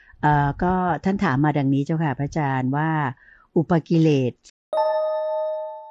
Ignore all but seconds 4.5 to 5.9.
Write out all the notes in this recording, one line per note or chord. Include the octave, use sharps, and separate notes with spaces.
D#5 A5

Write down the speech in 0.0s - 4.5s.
ก็ท่านถามมาดังนี้เจ้าค่ะพระอาจารย์ว่าอุปกิเลส